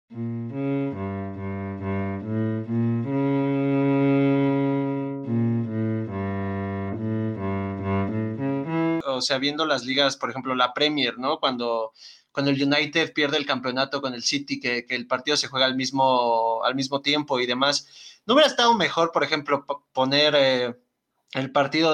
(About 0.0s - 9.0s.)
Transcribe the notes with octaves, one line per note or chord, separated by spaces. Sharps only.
A#2
C#3
G2
G2
G2
A2
A#2
C#3
A#2
A2
G2
A2
G2
G2
A2
C#3
E3